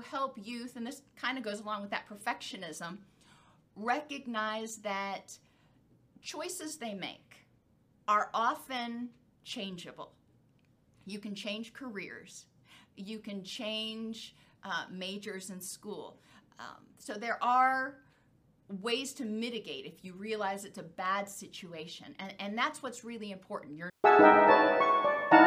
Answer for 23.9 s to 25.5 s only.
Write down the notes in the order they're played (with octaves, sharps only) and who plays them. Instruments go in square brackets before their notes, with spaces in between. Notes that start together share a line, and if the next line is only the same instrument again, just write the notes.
[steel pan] G#4 E5 F#5 G#5 A5 E6
D#4 B4 D#5 E5 G5
B4 C#5 A5
C#6
D5
D#4 E4 F5 F#5 A5 A#5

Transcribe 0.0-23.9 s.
help youth, and this kind of goes along with that perfectionism, recognize that choices they make are often changeable. You can change careers, you can change uh, majors in school. Um, so there are ways to mitigate if you realize it's a bad situation. And, and that's what's really important. You're